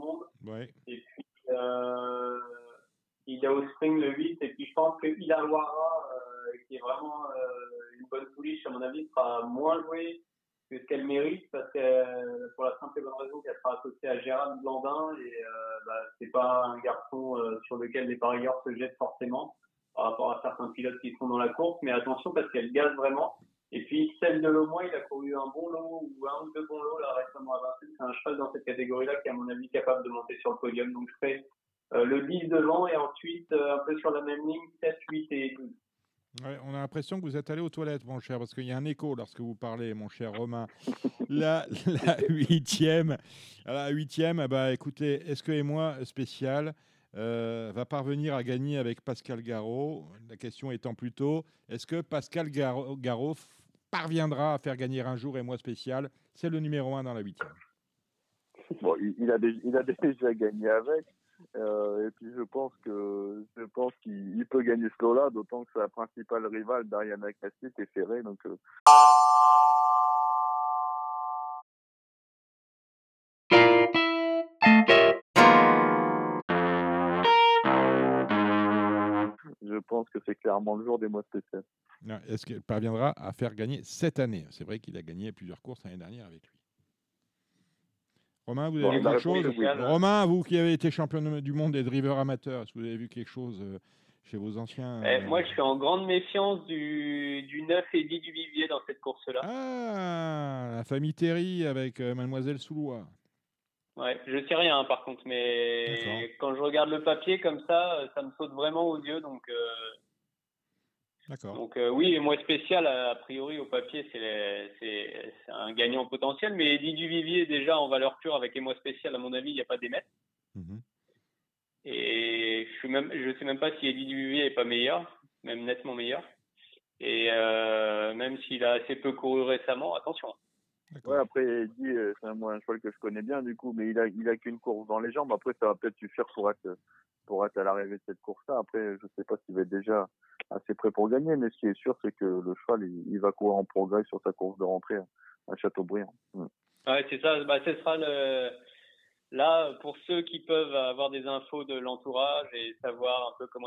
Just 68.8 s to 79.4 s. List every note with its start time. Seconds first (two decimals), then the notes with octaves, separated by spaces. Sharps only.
68.86 F#5 A5 C6 D6
73.51 E4 F4 A#4 D5 F5 A#5
73.95 E4 E5
74.62 A3 D#5 F5 A5
74.88 F4 G4 A#4 C#5 D#5 E5
75.36 D#3 F3 F#3 G#3 A#3 B3
76.50 F2
77.25 A#4
77.65 C2
78.31 G#2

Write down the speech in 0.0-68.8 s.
monde. Ouais. Et puis, euh, il a au spring le 8, et puis je pense que Ilarwara, euh, qui est vraiment euh, une bonne pouliche, à mon avis, sera moins joué que ce qu'elle mérite parce que euh, pour la simple et bonne raison qu'elle sera associée à Gérard Blandin et euh, bah, c'est pas un garçon euh, sur lequel les parieurs se jettent forcément par rapport à certains pilotes qui sont dans la course mais attention parce qu'elle gaze vraiment. Et puis celle de Lomois il a couru un bon lot ou un ou deux bons lots là récemment à Vincennes. C'est un cheval dans cette catégorie là qui est à mon avis capable de monter sur le podium. Donc je fais le 10 devant et ensuite un peu sur la même ligne 7, 8 et 12 on a l'impression que vous êtes allé aux toilettes, mon cher, parce qu'il y a un écho lorsque vous parlez, mon cher Romain. la, huitième, la huitième, ben, écoutez, est-ce que et moi spécial euh, va parvenir à gagner avec Pascal Garot? La question étant plutôt, est-ce que Pascal Garot, parviendra à faire gagner un jour et moi spécial C'est le numéro un dans la huitième. Bon, il a déjà gagné avec. Euh, et puis je pense que je pense qu'il peut gagner ce lot-là, d'autant que sa principale rivale, Dariana Cassis, est ferrée. Donc euh,